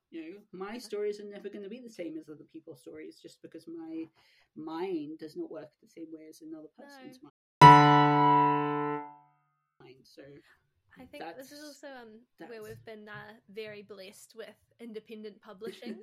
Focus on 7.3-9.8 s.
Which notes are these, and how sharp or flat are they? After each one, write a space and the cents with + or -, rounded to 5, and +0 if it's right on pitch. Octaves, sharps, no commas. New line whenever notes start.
D3 +0 B5 -20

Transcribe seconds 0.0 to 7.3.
You know, my stories are never going to be the same as other people's stories just because my mind does not work the same way as another person's No.